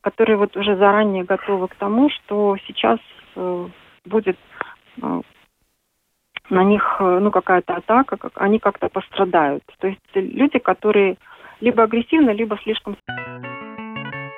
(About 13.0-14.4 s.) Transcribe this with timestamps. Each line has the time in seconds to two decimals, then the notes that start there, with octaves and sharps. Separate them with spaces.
13.09 B2 F#5
13.17 B4 E5
13.26 B2
13.43 C#4 A4 C#5
13.61 A3
13.78 A3
13.96 C#3 C#5
14.05 B4
14.12 C#3 A4 C#5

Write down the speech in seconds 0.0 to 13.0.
которые вот уже заранее готовы к тому, что сейчас э, будет на них ну какая-то атака, как они как-то пострадают. То есть люди, которые либо агрессивны, либо слишком